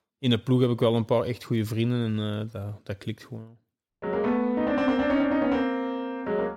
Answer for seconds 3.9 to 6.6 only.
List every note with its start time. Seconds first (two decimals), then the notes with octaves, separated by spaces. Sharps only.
4.02 F#3 G#3
4.13 G#3 A#3
4.24 A3 B3
4.57 D#4
4.67 C4 D4
4.77 C4 D4
4.88 A#3 C4
4.99 C4 D4
5.10 C#4 D#4
5.20 C4 D4
5.30 C#4 D#4
5.41 B3 C#4
5.52 A#3 C4
6.26 F#3 G#3
6.39 A#3